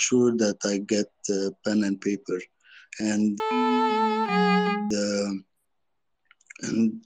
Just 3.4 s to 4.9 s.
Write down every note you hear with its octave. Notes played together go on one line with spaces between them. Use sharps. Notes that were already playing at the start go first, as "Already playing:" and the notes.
Already playing: A4
B3
A3
F#3 G#4
G#3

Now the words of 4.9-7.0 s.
um, and